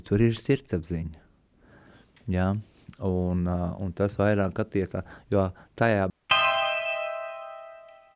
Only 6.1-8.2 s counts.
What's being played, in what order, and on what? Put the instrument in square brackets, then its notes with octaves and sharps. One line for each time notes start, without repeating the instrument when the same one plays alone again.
[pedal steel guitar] D#5 E5 G5 C6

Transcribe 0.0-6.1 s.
tur ir sirdsapziņa, ja, Un, uh, un tas vairāk attiecās, jo tajā